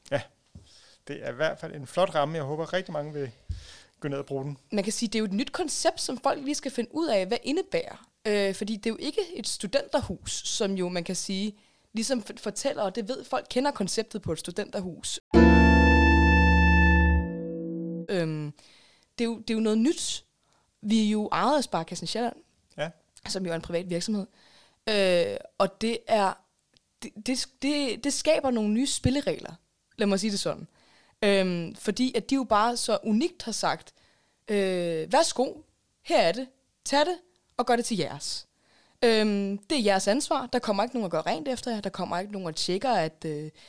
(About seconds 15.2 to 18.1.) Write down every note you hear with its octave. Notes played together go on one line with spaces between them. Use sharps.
D2 F3 A#3 C#4 E4 B4 A5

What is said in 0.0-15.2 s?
Ja. Det er i hvert fald en flot ramme. Jeg håber rigtig mange vil gå ned og bruge den. Man kan sige, det er jo et nyt koncept, som folk lige skal finde ud af, hvad indebærer. Øh, fordi det er jo ikke et studenterhus, som jo man kan sige, ligesom fortæller, og det ved folk kender konceptet på et studenterhus.